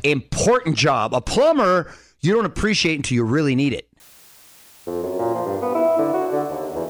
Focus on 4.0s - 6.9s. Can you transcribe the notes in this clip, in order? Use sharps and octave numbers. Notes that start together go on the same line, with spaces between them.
F2
F#2
A#2
F3
G2
B3
E4
D3
F#4
D3
D#2
E2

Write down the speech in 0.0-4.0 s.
important job. A plumber you don't appreciate until you really need it.